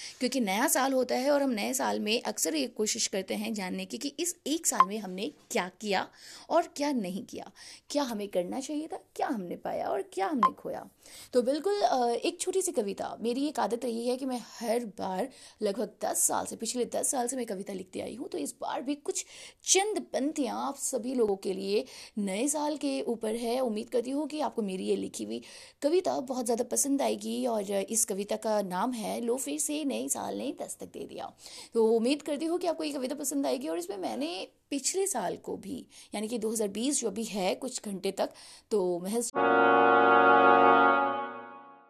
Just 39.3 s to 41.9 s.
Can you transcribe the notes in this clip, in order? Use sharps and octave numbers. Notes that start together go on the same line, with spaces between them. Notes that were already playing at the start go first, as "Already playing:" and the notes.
A#2 F#3 B3 C#4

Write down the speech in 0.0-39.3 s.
क्योंकि नया साल होता है और हम नए साल में अक्सर ये कोशिश करते हैं जानने की कि इस एक साल में हमने क्या किया और क्या नहीं किया। क्या हमें करना चाहिए था, क्या हमने पाया और क्या हमने खोया? तो बिल्कुल एक छोटी सी कविता। मेरी एक आदत रही है कि मैं हर बार लगभग दस साल से, पिछले दस साल से मैं कविता लिखती आई हूँ तो इस बार भी कुछ चंद पंक्तियाँ आप सभी लोगों के लिए नए साल के ऊपर है। उम्मीद करती हूँ कि आपको मेरी ये लिखी हुई कविता बहुत ज़्यादा पसंद पसंद आएगी और इस कविता का नाम है, लो फिर से नए साल ने दस्तक दे दिया। तो उम्मीद करती हूँ कि आपको ये कविता पसंद आएगी और इसमें मैंने पिछले साल को भी, यानी कि 2020 जो अभी है कुछ घंटे तक तो महज